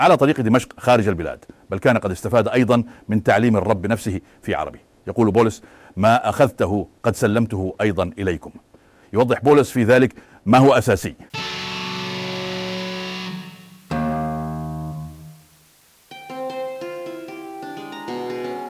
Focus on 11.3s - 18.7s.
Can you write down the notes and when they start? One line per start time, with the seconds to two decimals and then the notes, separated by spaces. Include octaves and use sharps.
11.34 F#3 A4
13.91 D#2
16.11 G5
16.30 C4
16.50 C5
16.81 F4
17.06 E4
17.28 G4
17.62 D4
17.77 G#3
17.92 A#5
18.08 B2
18.30 G#4
18.44 C#4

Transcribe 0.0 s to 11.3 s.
على طريق دمشق خارج البلاد بل كان قد استفاد أيضا من تعليم الرب نفسه في عربي. يقول بولس ما أخذته قد سلمته أيضا إليكم. يوضح بولس في ذلك ما هو أساسي